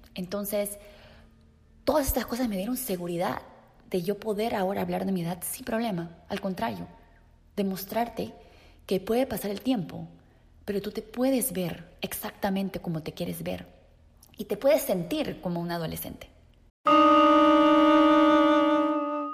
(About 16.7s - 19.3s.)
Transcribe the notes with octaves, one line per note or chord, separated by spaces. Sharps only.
D4 D#4 D#6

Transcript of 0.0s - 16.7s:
Entonces, todas estas cosas me dieron seguridad de yo poder ahora hablar de mi edad sin problema. Al contrario, demostrarte que puede pasar el tiempo, pero tú te puedes ver exactamente como te quieres ver y te puedes sentir como un adolescente.